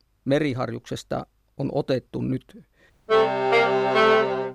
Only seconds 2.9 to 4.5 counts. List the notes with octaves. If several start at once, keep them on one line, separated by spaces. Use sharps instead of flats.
C3 G3 A3
A#3
A3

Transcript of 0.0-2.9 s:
meriharjuksesta on otettu nyt